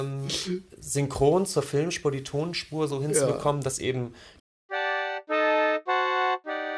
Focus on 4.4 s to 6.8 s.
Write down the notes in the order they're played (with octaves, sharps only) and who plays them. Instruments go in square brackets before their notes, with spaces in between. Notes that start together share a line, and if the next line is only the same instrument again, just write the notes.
[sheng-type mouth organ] G4 D5 F#5 A5
D#4 A4 D#5 A5
F#4 C5 F#5 A5
D#4 G4 D5 F#5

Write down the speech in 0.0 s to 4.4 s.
ähm, synchron zur Filmspur, die Tonspur so hinzubekommen, ja. dass eben